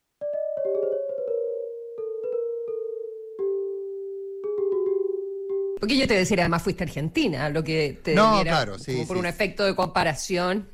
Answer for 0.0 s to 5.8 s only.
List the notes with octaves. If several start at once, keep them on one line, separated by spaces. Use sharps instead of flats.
D5
D#5
C#5
G4
G#4
C5
C#5
C5
B4
A#4
A4
B4
A#4
A4
G4
G#4
G4
F#4
G4
G4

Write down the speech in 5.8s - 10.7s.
Porque yo te decía, además fuiste Argentina, lo que te No, claro, sí. por un efecto de comparación.